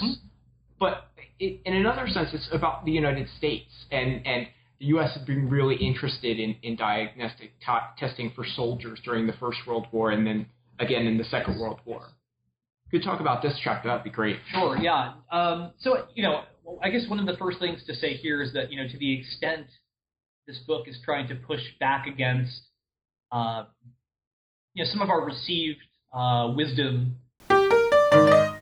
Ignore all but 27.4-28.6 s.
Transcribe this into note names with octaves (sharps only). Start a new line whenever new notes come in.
G4
A#4
D5
G#2 D#3 D5
D5
D#5